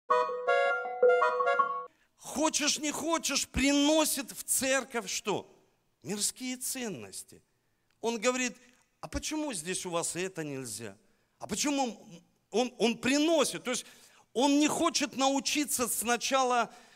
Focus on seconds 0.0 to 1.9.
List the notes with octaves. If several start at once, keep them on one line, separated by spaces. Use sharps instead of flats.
B4 D#5 C#6
B4
B4 C#5 F5
F#5
F#5
B4
F5
B4 D#5 C#6
C#6
C#5 F5
C#6